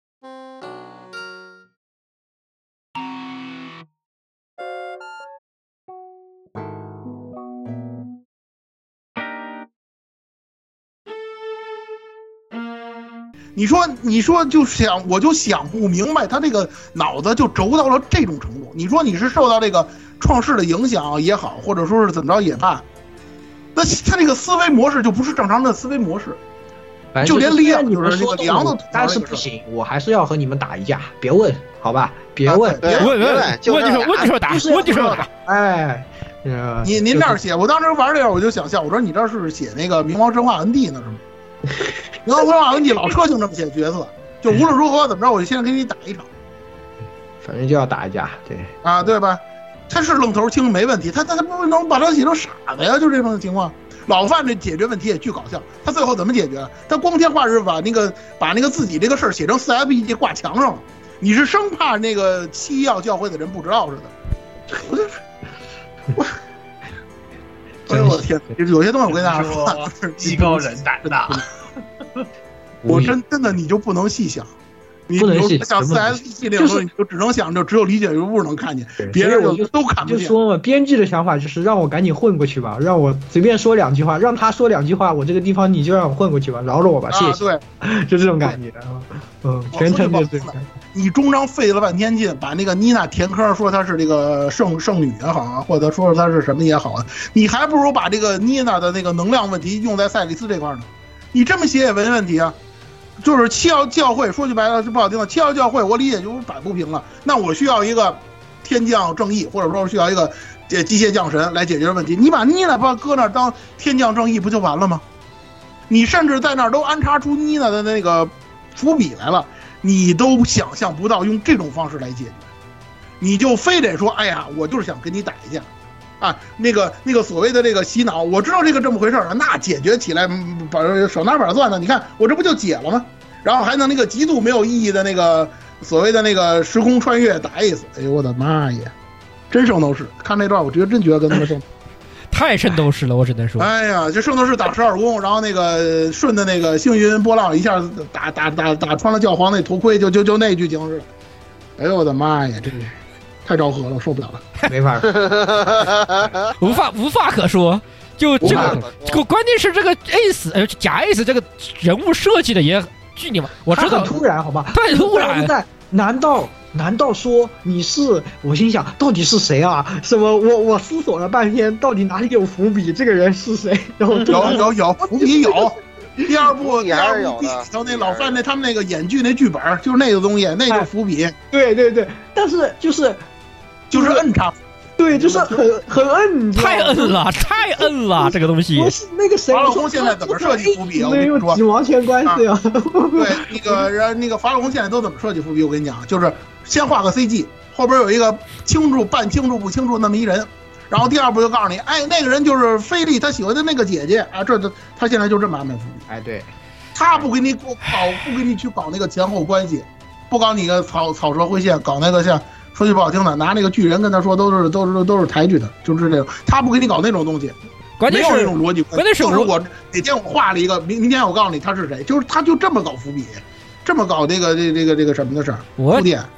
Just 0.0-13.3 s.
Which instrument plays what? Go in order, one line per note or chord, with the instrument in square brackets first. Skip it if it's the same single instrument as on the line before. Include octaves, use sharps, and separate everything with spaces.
[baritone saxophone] C4
[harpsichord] B1 D4 [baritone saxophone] F#3
[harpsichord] A#4 A#5
[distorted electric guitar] E3 F#4 [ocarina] C4 [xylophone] A#5
[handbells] F#4 C5 D5 [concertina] F5
[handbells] A5 [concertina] F6
[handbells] C#5
[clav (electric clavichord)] F#4
[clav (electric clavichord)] G#2 D#3 E4 [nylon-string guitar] F#4 A4
[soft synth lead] B3
[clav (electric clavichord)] F#4 D#5
[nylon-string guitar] A#2 E5
[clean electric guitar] A#3 D4 D#4 G4 A#4
[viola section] A4
A#3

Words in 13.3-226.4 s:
你说你说就想我就想不明白，他这个脑子就轴到了这种程度。你说你是受到这个创世的影响也好，或者说是怎么着也罢，那他那个思维模式就不是正常的思维模式。就连李昂你们就是这说的我个梁都吐槽但是不行，我还是要和你们打一架，别问，好吧，别问，别问问别问就问就是要问题说打，哎，呃你您这儿写，我当时玩这样我就想笑，我说你这是写那个冥王神话 ND 呢是吗？冥王神话 ND 老车就这么写角色，就无论如何怎么着，我就先给你打一场反正就要打一架，对，啊，对吧？他是愣头青没问题，他他他不能把他写成傻子呀，就这种情况。老范这解决问题也巨搞笑，他最后怎么解决？他光天化日把那个把那个自己这个事儿写成四 F 笔记挂墙上了，你是生怕那个西药教会的人不知道似的。我就是我，哎呦我的天，有些东西我跟大家说，艺高人胆大。我真真的你就不能细想，你 不能信像四 S 系列的时候，你就只能想，着只有理解人物能看见，别人我就都看不见。就说嘛，编剧的想法就是让我赶紧混过去吧，让我随便说两句话，让他说两句话，我这个地方你就让我混过去吧，饶了我吧，谢谢。对，就这种感觉，嗯，全程就这个。你终章费了半天劲，把那个妮娜填坑，说她是这个圣圣女也好啊，或者说她是什么也好啊，你还不如把这个妮娜的那个能量问题用在赛里斯这块呢。你这么写也没问题啊。就是七曜教会，说句白了就不好听的，七曜教会我理解就是摆不平了。那我需要一个天降正义，或者说需要一个这机械降神来解决问题。你把妮娜把搁那当天降正义不就完了吗？你甚至在那儿都安插出妮娜的那个伏笔来了，你都想象不到用这种方式来解决，你就非得说，哎呀，我就是想跟你打一架。啊，那个那个所谓的这个洗脑，我知道这个这么回事儿那解决起来把手拿把攥的，你看我这不就解了吗？然后还能那个极度没有意义的那个所谓的那个时空穿越打一死，哎呦我的妈呀，真圣斗士！看那段我觉得真觉得跟他们圣太圣斗士了，我只能说。哎呀，这圣斗士打十二宫，然后那个顺着那个星云波浪一下打打打打穿了教皇那头盔，就就就那剧情似的。哎呦我的妈呀，这是。太昭和了，受不了了，没法，无法无话可说。就这个，关关键是这个 Ace，呃，假 Ace 这个 人物设计的也巨牛。我知道突然，好吧，太突然。在难道难道说你是？我心想，到底是谁啊？什么？我我思索了半天，到底哪里有伏笔？这个人是谁？然后有有有伏笔有。第二部第二部里头那老范那他们那个演剧那剧本就是那个东西，那个伏笔。对对对，但是就是。就是摁它，对，就是很很摁，太摁了，太摁了，这个东西。不是那个谁，法老空现在怎么设计伏笔？我跟你说，几毛钱关系啊？对，那个人那个法老空现在都怎么设计伏笔？我跟你讲，就是 先画个 CG，后边有一个清楚半清楚不清楚那么一人，然后第二步就告诉你，哎，那个人就是菲利他喜欢的那个姐姐啊，这这他现在就这么安排伏笔。哎，对，他不给你搞，不给你去搞那个前后关系，不搞你个草草蛇灰线，搞那个像。说句不好听的，拿那个巨人跟他说，都是都是都是抬举的，就是这种。他不给你搞那种东西，关键是那种逻辑。关键是我哪天我画了一个，明明天我告诉你他是谁，就是他就这么搞伏笔，这么搞这个这这个这个什么的事儿铺垫。